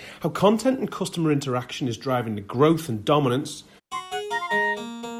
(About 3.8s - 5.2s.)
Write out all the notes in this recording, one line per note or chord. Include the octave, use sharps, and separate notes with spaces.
F#4 C6
G#4 F#5
F4 A#5
C6
G#3 A#5
A#3
A#3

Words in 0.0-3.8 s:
how content and customer interaction is driving the growth and dominance